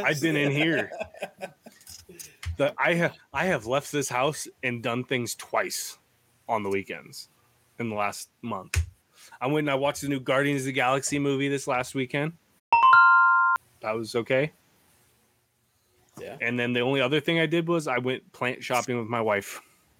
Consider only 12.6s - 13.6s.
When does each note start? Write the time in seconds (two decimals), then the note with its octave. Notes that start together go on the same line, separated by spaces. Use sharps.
12.73 A#5
12.83 C6
12.93 F6